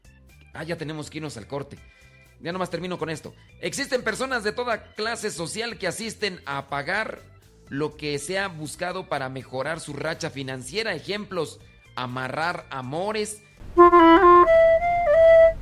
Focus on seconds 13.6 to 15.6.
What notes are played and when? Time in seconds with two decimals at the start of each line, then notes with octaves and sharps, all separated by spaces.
13.77 F4
13.91 F4
13.99 E4
14.17 G4
14.22 F4
14.45 E5
14.79 F5
15.07 D5
15.14 E5